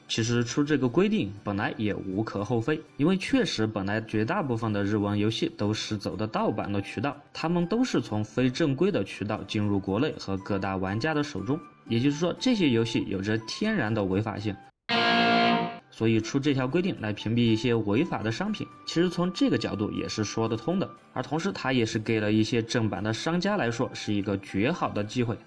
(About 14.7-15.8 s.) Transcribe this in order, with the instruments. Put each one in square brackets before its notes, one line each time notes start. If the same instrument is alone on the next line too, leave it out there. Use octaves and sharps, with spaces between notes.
[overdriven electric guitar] F3 A#3